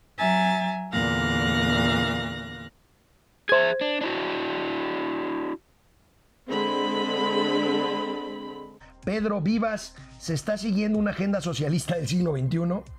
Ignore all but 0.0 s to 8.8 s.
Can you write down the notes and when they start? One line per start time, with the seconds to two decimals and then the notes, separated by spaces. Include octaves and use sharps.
0.18 F#3 E5 G#5 A#5 A6
0.92 E2 A#2 D3 F5 F#6 A#6
3.49 G#4 C5 E5 G#6
3.81 D4
4.01 D4 E4 F#4
6.50 D3 G#3 C4 B5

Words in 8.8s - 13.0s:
Pedro Vivas, se está siguiendo una agenda socialista del siglo XXI.